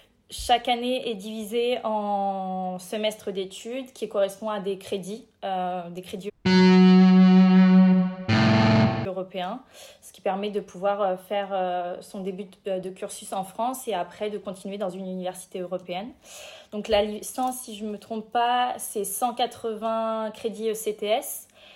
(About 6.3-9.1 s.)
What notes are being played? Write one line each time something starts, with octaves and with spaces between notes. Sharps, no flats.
F#3
C2 A2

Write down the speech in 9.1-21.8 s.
européens, ce qui permet de pouvoir euh, faire euh, son début de, cursus en France et après de continuer dans une université européenne. Donc la licence, si je ne me trompe pas, c'est 180 crédits ECTS,